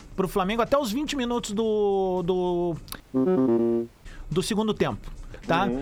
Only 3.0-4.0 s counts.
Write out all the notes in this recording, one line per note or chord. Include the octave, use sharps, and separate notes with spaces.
C3
F#3
C3
A#2
A#2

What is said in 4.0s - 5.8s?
do segundo tempo. Tá?